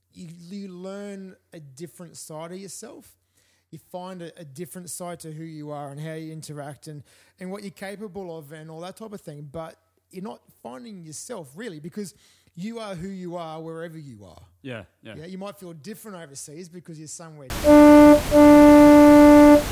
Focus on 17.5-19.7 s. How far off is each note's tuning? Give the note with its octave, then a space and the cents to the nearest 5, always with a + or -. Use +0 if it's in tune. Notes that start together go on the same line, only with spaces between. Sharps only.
D4 +15
D4 +5